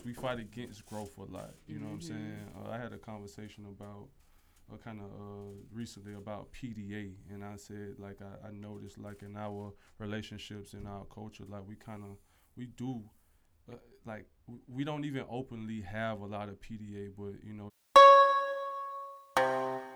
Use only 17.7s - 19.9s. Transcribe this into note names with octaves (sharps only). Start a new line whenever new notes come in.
C#5
C3